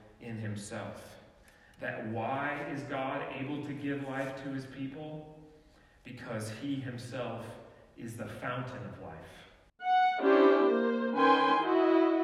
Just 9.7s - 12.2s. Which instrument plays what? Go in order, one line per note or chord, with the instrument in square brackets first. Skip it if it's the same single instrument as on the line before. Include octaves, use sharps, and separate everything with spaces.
[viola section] F#5
C#4 D4 E4 G4 C5
A#3 C5
D#3 C#4 B4 G5 G#5 C6
E4 F#4 D#5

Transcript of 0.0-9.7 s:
in himself. That why is God able to give life to his people? Because he himself is the fountain of life,